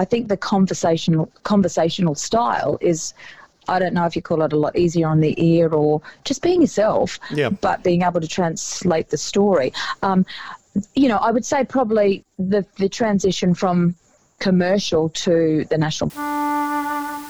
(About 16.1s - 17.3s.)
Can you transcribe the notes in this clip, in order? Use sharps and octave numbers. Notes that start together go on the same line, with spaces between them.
D4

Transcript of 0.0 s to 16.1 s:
think the conversational conversational style is I don't know if you call it a lot easier on the ear or just being yourself, yeah. but being able to translate the story. Um, you know, I would say probably the the transition from commercial to the national